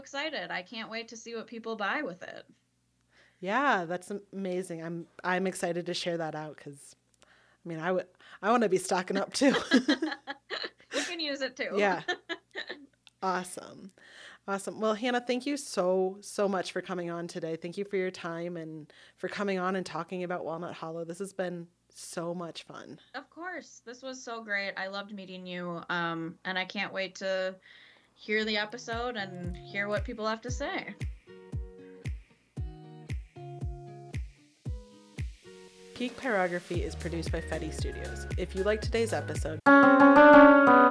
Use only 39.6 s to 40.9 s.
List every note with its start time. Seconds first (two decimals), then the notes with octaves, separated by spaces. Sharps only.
39.66 C#4
39.83 C4
40.00 C#4
40.16 D4
40.33 C#4
40.67 B3